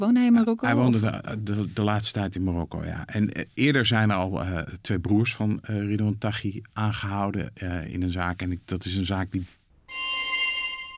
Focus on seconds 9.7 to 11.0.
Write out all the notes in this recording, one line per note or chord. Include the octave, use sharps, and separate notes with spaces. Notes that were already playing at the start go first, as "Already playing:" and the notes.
C6 F7